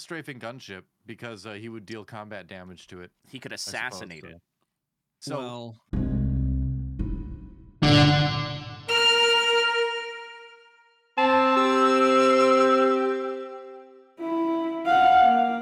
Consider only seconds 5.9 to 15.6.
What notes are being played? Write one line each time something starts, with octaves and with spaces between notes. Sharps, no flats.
C2 G#3
E4
G2 A#2 D3
A#4 F6
C4 A5
G4 E6
E4
F5 F#5
A#3